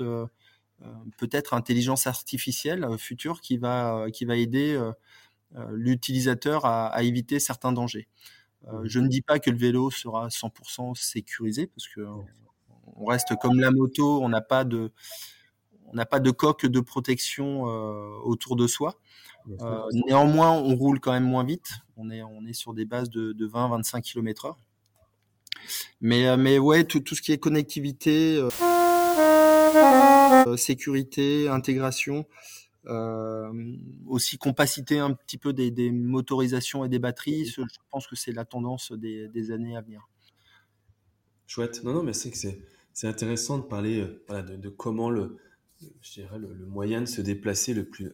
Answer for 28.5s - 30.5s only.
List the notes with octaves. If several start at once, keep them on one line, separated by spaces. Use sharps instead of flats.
F4
D#4
D#4
C#4
C4
C#4
C4